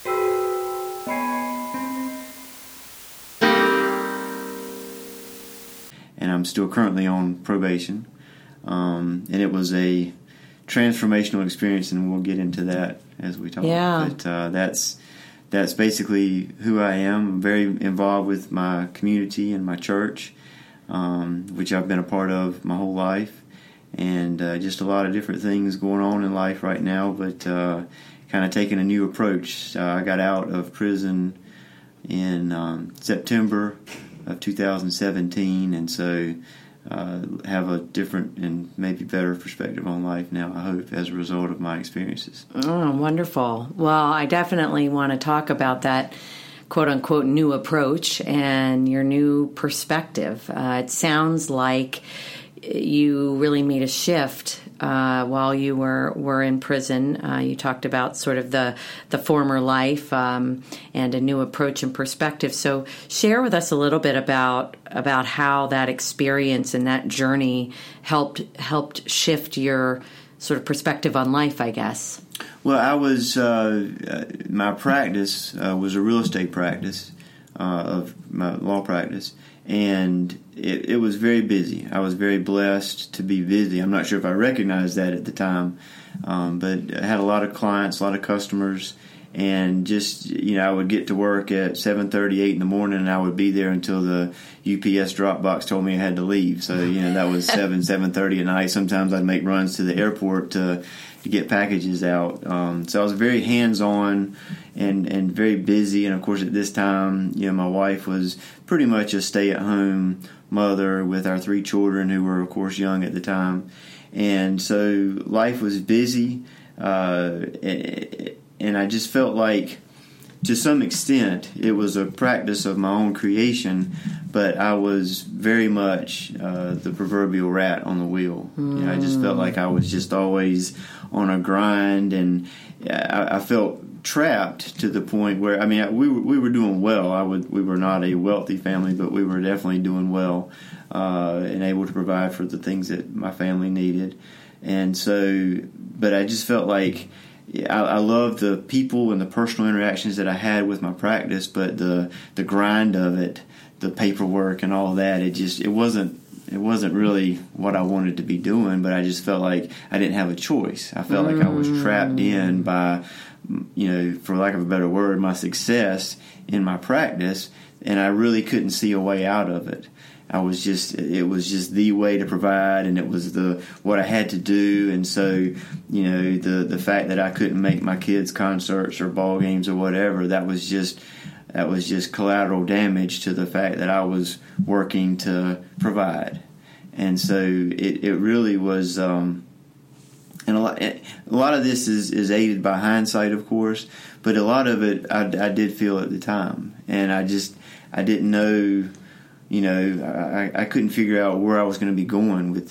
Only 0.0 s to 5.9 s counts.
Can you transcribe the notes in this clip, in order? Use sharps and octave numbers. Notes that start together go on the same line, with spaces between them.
F#4 G#4 B4 C5 G5 E6
B3 C#5 D#5 G#5 B5 C7
C4
G3 A#3 C4 D#4 G4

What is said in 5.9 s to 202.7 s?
and I'm still currently on probation. Um, and it was a transformational experience, and we'll get into that as we talk. Yeah. But uh, that's that's basically who I am. I'm very involved with my community and my church, um, which I've been a part of my whole life, and uh, just a lot of different things going on in life right now. But uh, kind of taking a new approach. Uh, I got out of prison in um, September of 2017, and so uh, have a different and maybe better perspective on life now, I hope, as a result of my experiences. Oh, wonderful. Well, I definitely want to talk about that quote unquote new approach and your new perspective. Uh, it sounds like you really made a shift uh, while you were were in prison. Uh, you talked about sort of the the former life um, and a new approach and perspective. So share with us a little bit about about how that experience and that journey helped helped shift your sort of perspective on life. I guess. Well, I was uh, my practice uh, was a real estate practice uh, of my law practice and it, it, was very busy. I was very blessed to be busy. I'm not sure if I recognized that at the time, um, but I had a lot of clients, a lot of customers, and just you know I would get to work at 7:30, 8 in the morning, and I would be there until the UPS drop box told me I had to leave. So you know that was 7, 7:30 at night. Sometimes I'd make runs to the airport to to get packages out. Um, so I was very hands on and and very busy. And of course, at this time, you know, my wife was pretty much a stay at home mother with our three children, who were of course young at the time. And so life was busy, uh, and I just felt like to some extent, it was a practice of my own creation, but I was very much uh, the proverbial rat on the wheel. Mm. You know, I just felt like I was just always on a grind, and I, I, felt trapped to the point where I mean, we were, we were doing well. I would we were not a wealthy family, but we were definitely doing well uh, and able to provide for the things that my family needed. And so, but I just felt like I, I love the people and the personal interactions that I had with my practice, but the the grind of it, the paperwork and all that, it just it wasn't it wasn't really what I wanted to be doing. But I just felt like I didn't have a choice. I felt mm. like I was trapped in by you know, for lack of a better word, my success in my practice, and I really couldn't see a way out of it. I was just it was just the way to provide, and it was the what I had to do, and so you know the the fact that I couldn't make my kids concerts or ball games or whatever that was just that was just collateral damage to the fact that I was working to provide, and so it it really was. Um, and a lot, a lot of this is, is aided by hindsight, of course, but a lot of it I, I did feel at the time, and I just I didn't know you know, I, I couldn't figure out where I was going to be going with